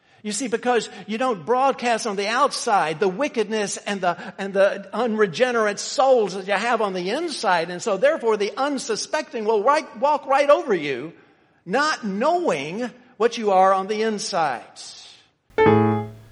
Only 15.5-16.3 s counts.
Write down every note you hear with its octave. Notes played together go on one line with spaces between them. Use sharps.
A4
A2 G#4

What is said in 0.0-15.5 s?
You see, because you don't broadcast on the outside the wickedness and the, and the unregenerate souls that you have on the inside. And so therefore the unsuspecting will right, walk right over you, not knowing what you are on the inside.